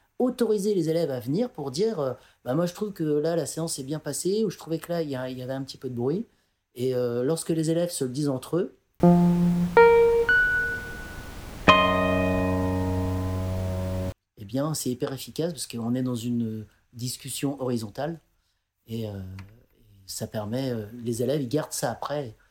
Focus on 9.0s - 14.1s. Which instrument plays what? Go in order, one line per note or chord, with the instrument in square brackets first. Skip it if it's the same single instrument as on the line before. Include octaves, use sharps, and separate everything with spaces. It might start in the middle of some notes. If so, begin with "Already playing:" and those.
[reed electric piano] F3
A#4
F#6
[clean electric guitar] F#2 D#5 C6